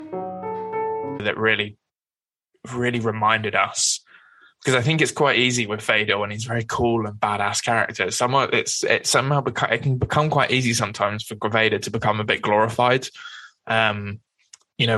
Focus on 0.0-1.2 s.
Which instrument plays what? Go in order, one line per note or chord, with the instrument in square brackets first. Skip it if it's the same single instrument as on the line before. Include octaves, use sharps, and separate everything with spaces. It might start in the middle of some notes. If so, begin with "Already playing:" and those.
Already playing: [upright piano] D#4
F#3
A4
A4
C#3